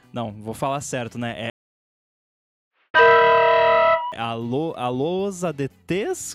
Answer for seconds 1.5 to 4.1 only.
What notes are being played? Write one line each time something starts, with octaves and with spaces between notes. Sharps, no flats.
A#4 D#5 E5 B5 G6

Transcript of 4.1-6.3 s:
É alô, alôs adetes?